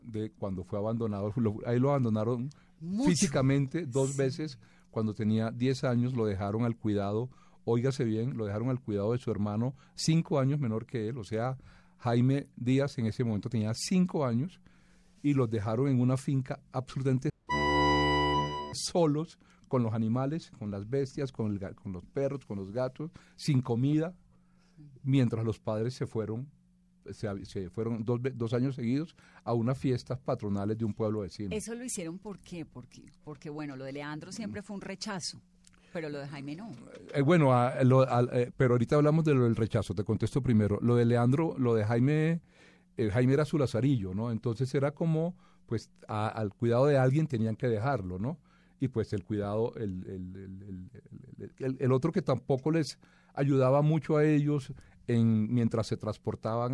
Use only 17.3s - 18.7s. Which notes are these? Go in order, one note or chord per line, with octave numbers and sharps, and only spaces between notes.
D2 B5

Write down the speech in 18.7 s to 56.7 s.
solos con los animales, con las bestias, con, el con los perros, con los gatos, sin comida, mientras los padres se fueron, se, se fueron dos, dos años seguidos a unas fiestas patronales de un pueblo vecino. Eso lo hicieron ¿por qué? Porque, porque bueno, lo de Leandro siempre fue un rechazo, pero lo de Jaime no. Eh, bueno, a- lo- al- eh, pero ahorita hablamos de lo del rechazo, te contesto primero. Lo de Leandro, lo de Jaime, eh, Jaime era su lazarillo, ¿no? Entonces era como, pues, a- al cuidado de alguien tenían que dejarlo, ¿no? Y pues el cuidado, el, el, el- el- el- el- el otro que tampoco les ayudaba mucho a ellos en, mientras se transportaban